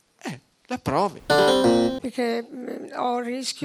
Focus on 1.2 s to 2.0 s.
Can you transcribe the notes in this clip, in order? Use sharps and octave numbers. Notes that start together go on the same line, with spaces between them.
D3 D4
G3
C4
A#2